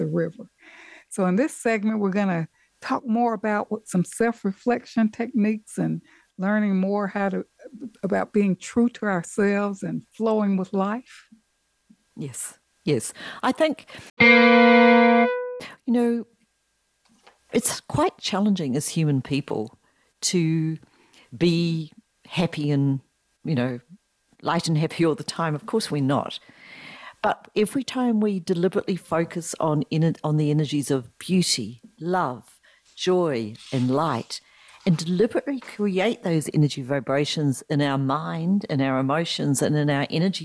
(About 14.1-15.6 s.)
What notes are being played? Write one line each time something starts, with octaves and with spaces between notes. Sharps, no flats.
A#3 B4